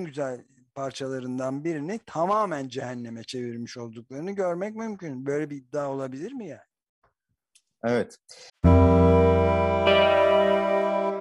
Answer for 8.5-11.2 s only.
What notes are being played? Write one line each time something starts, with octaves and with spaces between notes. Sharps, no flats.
F2 G3 E4 A#4
G4 D5 D#5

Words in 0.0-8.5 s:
güzel parçalarından birini tamamen cehenneme çevirmiş olduklarını görmek mümkün. Böyle bir iddia olabilir mi yani? Evet.